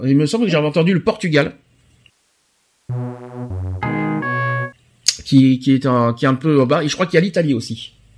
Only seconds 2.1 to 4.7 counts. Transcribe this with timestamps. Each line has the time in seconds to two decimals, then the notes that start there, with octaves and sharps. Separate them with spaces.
2.89 B2
3.50 F#2
3.83 B2 D#3 G#3 G#4
4.22 C#5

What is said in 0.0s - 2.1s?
Il me semble que j'avais entendu le Portugal,